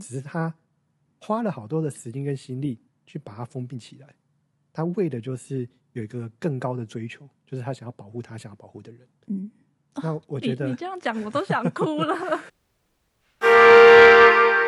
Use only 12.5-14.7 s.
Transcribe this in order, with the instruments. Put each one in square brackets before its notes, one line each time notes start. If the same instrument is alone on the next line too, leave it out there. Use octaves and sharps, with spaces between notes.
[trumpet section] A3 F4 G4 [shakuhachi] A#4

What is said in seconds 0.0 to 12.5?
只是他花了好多的时间跟心力去把它封闭起来，他为的就是有一个更高的追求，就是他想要保护他想要保护的人。嗯，那我觉得你你这样讲我都想哭了，